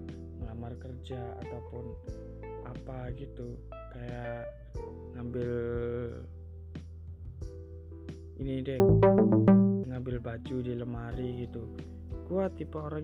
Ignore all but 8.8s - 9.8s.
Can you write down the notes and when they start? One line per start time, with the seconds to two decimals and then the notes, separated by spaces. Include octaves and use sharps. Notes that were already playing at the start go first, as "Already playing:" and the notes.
Already playing: A2 G3
8.88 A1
9.03 G3
9.18 A2
9.32 A2
9.48 G3